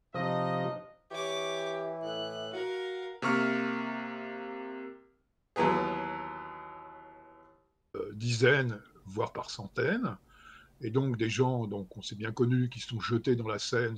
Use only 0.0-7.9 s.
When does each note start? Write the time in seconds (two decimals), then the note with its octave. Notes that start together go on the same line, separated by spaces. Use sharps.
0.14 C3 F3 D4 D#4 D#5
1.11 E3 G4 C#5 D6
2.03 A2 F#6
2.53 F#4 A#4 F5
3.22 C3 A#3 C#6 F6
5.56 D#2 E3 F#3 B3 G#4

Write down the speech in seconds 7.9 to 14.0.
dizaines, voire par centaines. Et donc des gens, donc on s'est bien connus, qui sont jetés dans la Seine,